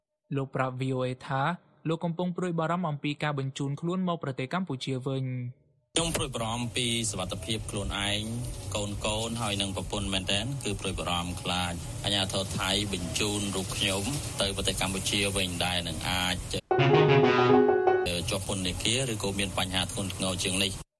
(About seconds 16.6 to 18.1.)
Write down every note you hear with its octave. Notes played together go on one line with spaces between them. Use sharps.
F#4
C#3 F4
G#4
D#3 F#4
C#3 G#4
B2 F#4
F#4
G#4
F#4
F#4
F#4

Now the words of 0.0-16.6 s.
លោកប្រាប់ VOA ថា លោកកំពុងព្រួយបារម្ភអំពីការបញ្ជូនខ្លួនមកប្រទេសកម្ពុជាវិញខ្ញុំព្រួយបារម្ភពីសវត្ថិភាពខ្លួនឯងកូនកូនហើយនឹងប្រពន្ធមែនតើគឺព្រួយបារម្ភខ្លាចអាញាធរថៃបញ្ជូនរូបខ្ញុំទៅប្រទេសកម្ពុជាវិញដែរនឹងអាច